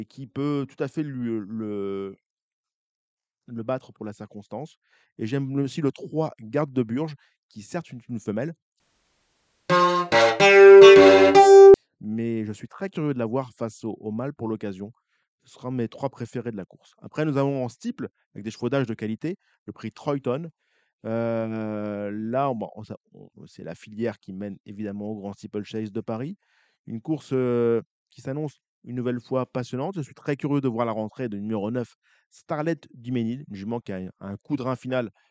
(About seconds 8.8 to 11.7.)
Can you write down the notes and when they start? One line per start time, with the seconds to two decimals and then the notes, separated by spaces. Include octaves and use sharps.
9.70 F3
10.12 A2
10.40 G3
10.81 A3
10.96 F#2
11.35 G4